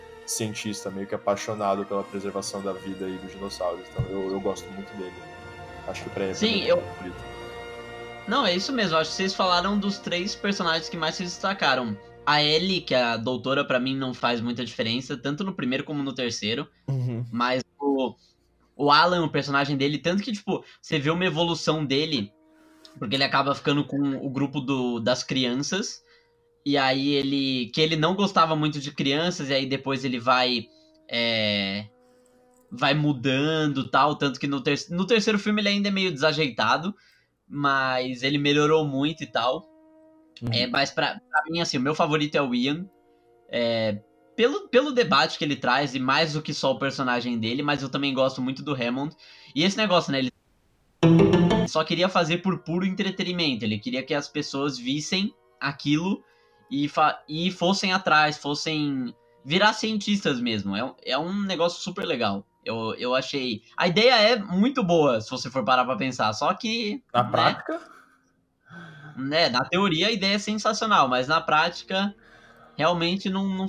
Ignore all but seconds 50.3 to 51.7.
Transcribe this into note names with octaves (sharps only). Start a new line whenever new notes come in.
E3
G2
F3
A3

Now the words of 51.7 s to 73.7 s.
só queria fazer por puro entretenimento. Ele queria que as pessoas vissem aquilo e, e fossem atrás, fossem virar cientistas mesmo. É, é um negócio super legal. Eu, eu achei. A ideia é muito boa, se você for parar pra pensar. Só que. Na né, prática? Né, na teoria a ideia é sensacional, mas na prática realmente não, não